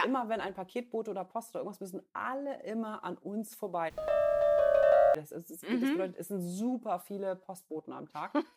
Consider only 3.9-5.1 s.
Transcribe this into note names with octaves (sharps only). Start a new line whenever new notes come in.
D#5
D5 E5
D5 E5
C#5 D#5
C#5 D#5
D5 E5
D#5 F5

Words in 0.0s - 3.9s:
immer, wenn ein Paketbote oder Post oder irgendwas, müssen alle immer an uns vorbei.